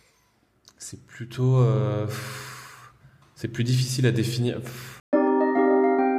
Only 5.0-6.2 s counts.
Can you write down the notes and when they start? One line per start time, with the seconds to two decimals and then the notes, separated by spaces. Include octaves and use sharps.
5.13 C4 D#4 G4 D5
5.27 D5
5.41 D#5
5.55 C4 D#4 G4 F5
5.70 D#5
5.84 F5
5.98 C4 G4 G5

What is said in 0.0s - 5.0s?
C'est plutôt. Euh, c'est plus difficile à définir.